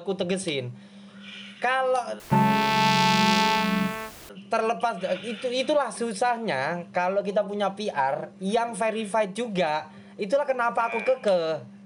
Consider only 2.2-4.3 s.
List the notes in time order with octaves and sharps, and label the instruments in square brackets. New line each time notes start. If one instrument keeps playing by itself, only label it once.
[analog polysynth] C#3 F#3 G#3 [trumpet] A3 [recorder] A5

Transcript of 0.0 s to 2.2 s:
ku tegesin. Kalau